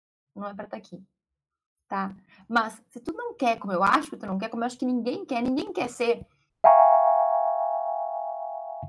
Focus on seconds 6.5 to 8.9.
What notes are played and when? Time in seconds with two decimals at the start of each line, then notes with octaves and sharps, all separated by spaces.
6.64 E5 F5 G5 G#5 A#5 C#6